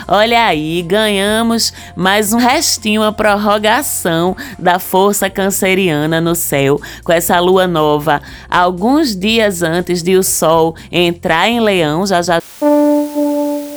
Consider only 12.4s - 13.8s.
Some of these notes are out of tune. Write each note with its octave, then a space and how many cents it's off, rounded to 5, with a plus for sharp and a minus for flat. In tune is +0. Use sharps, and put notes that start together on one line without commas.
D4 +5
D4 -15